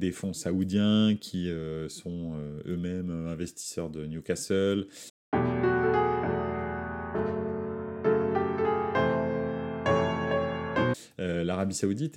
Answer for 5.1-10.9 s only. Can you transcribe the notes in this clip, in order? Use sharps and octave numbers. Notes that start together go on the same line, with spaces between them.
E2 B2 F#3 A3 G4
F#4
A4
G#4
E2 B2 F#3 A3
F#2 C#3 F#3 A3
F#2 C#3 F#3 A3 A4
G4
A4
G#4
F2 C3 E3 A3 C5
F2 C3 E3 A3 C#5
C#5
B2 F#3 C5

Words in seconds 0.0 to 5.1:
des fonds saoudiens qui euh, sont euh, eux-mêmes investisseurs de Newcastle.